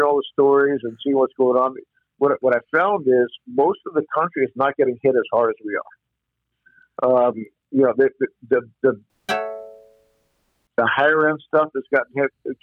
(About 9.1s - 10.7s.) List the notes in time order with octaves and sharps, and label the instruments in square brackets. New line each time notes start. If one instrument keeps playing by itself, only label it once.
[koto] A4 C#5 E5 F#5 G5